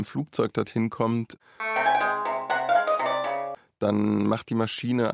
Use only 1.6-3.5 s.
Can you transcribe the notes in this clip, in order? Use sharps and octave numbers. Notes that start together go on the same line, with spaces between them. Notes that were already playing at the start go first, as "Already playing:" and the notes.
Already playing: A3
C3 G5
G#5
G5
G#3
C3
C3 F#5
F5
G#3
D#5
C3
D5
C#3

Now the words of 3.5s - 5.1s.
dann macht die Maschine